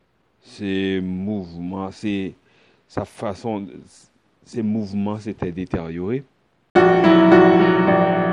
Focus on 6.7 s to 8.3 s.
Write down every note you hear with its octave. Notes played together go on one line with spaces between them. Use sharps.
A#1 F#4
F#3 E4
A#1 F#4
F#3
A#1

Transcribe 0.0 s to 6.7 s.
mouvements, sa façon, ses mouvements s'étaient détériorés.